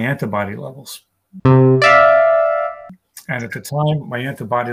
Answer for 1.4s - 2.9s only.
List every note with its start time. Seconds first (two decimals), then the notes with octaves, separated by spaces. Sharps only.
1.45 C3
1.82 D5 E5 F5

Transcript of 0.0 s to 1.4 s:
antibody levels.